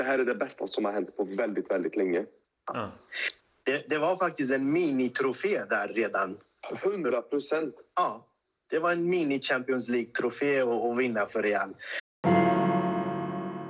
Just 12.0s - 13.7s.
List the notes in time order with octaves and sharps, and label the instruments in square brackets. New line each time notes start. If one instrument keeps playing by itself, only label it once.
[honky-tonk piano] G1 F#2 A2 F3 F5